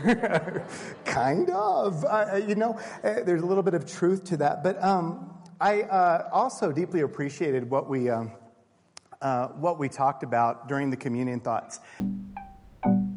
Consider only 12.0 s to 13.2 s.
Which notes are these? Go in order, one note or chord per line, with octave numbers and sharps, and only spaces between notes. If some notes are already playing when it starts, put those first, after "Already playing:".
Already playing: A#2 G3 B3 D4
G5
A#2 G3 B3 D4 F#5